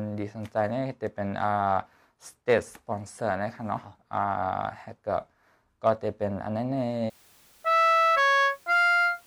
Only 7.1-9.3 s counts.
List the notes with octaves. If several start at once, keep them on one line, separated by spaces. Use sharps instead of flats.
E5
C#5
F5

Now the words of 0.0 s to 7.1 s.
ดีสนใจเนี่ยจะเป็นอ่า state sponsor นะครับเนาะ อ่าแฮกเกอร์ก็จะเป็นอันนั้นเนี่ย